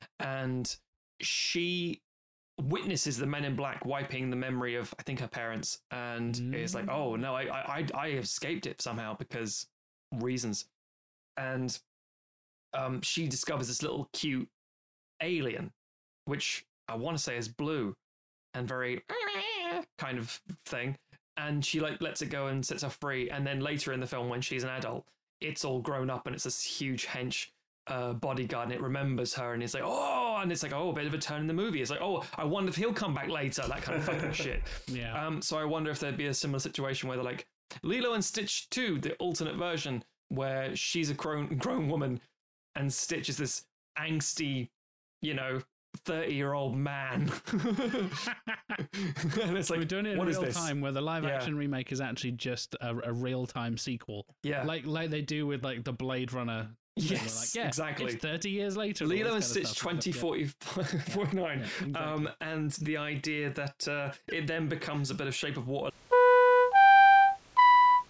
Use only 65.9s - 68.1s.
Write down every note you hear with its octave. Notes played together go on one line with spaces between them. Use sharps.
B4
G5
B5